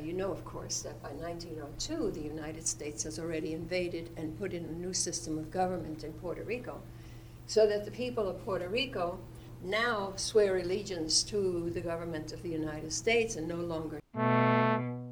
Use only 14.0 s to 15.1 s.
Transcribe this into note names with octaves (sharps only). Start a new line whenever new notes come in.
B2 A3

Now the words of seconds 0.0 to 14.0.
you know, of course, that by 1902, the United States has already invaded and put in a new system of government in Puerto Rico, so that the people of Puerto Rico now swear allegiance to the government of the United States and no longer